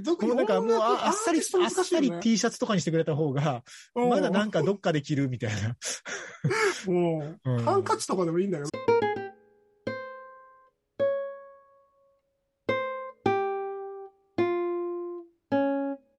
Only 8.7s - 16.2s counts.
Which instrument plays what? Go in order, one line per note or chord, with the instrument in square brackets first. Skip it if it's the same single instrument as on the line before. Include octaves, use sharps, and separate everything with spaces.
[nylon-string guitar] C5
A#4
G#4
G4
C5
C#5
C5
G4
F4
C#4